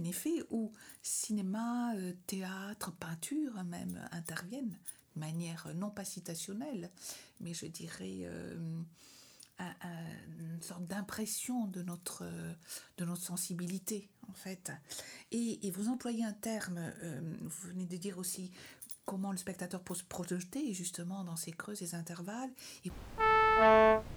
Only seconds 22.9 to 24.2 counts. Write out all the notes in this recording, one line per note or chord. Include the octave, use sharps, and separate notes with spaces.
A4
A3